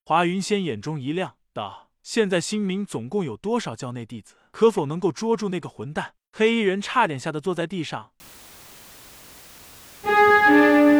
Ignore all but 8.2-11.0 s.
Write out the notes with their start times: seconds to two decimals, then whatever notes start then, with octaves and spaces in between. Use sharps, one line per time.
10.06 G#4
10.47 D4